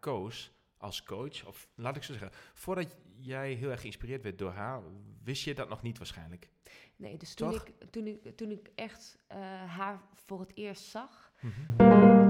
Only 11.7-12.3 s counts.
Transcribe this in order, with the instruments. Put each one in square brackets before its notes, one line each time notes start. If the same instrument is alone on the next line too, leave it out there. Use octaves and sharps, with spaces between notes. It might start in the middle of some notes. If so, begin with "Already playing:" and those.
Already playing: [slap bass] A#2
[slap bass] G3 [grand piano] A#3
[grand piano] G#3
A#3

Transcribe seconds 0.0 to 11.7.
koos als coach, of laat ik zo zeggen, voordat jij heel erg geïnspireerd werd door haar, wist je dat nog niet waarschijnlijk. Nee, dus toen, Toch? ik, toen, ik, toen ik echt eh, haar voor het eerst zag, Mhm.